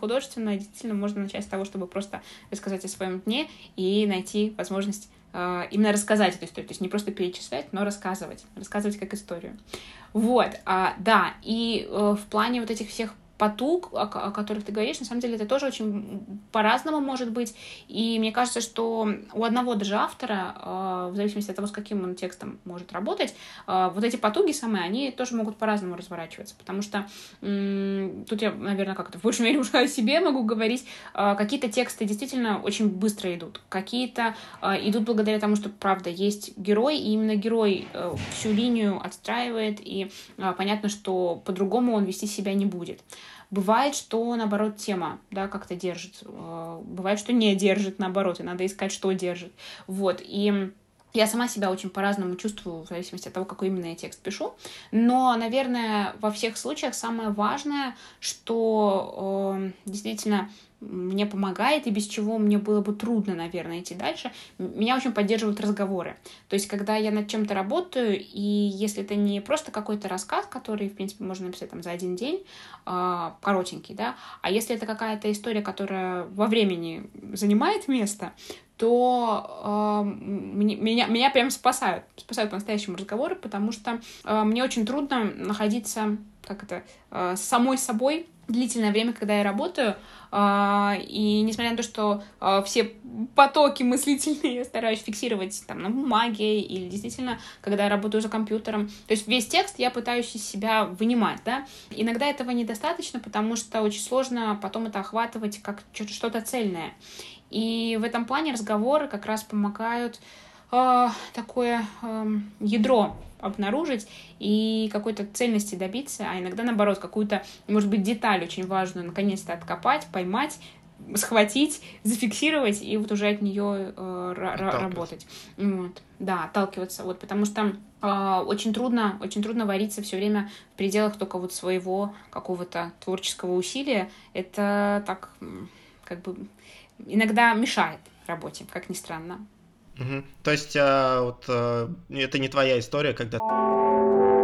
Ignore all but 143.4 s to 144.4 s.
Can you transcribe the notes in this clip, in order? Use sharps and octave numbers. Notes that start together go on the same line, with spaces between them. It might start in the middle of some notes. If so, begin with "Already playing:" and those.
Already playing: A3
C3 F#4
F#3 A3
C3
E3 A3 C4